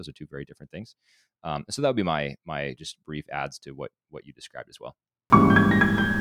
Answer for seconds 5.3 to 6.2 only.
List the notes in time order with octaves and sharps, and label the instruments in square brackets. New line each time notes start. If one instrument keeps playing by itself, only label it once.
[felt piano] A#1 G#2 E3 G3 C#4 [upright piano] C#6
[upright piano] G6
G#6
A#6
G#6
G6